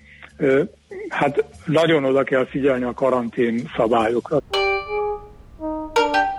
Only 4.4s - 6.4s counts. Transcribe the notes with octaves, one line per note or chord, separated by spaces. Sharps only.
G4 D5
G#4
D#4
D4 A#4
G4